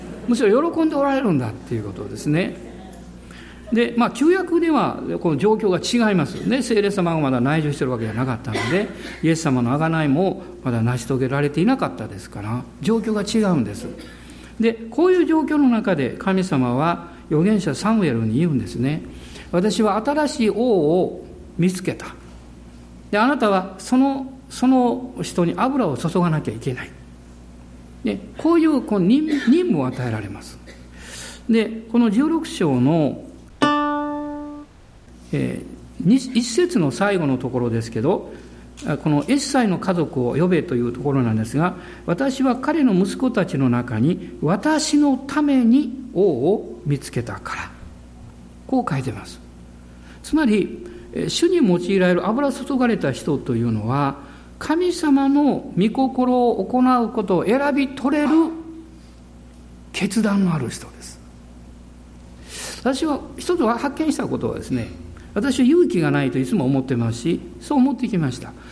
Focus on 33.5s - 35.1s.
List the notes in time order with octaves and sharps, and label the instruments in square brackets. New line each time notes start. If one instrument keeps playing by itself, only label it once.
[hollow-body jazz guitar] D4